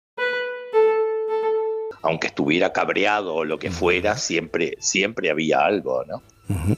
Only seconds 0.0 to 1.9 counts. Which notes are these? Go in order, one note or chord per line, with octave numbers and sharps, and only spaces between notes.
B4
A4
A4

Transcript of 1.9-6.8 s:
Aunque estuviera cabreado o lo que fuera, siempre, siempre había algo, ¿no?